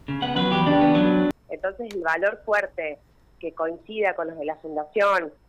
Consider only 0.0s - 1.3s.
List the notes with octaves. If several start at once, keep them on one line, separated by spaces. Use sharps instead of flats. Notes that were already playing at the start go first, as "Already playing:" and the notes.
C#3
B3 F#5
F#3 B4
E2 G4
C#3 D4
B3
F#3